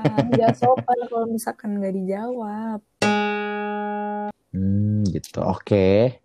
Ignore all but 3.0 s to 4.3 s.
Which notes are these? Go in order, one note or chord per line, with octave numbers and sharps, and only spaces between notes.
G#3